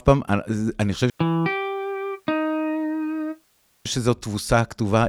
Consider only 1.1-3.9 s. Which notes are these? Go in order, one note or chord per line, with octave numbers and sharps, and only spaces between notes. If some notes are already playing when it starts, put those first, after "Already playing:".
E3
G4
D#4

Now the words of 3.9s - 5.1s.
שזו תבוסה כתובה,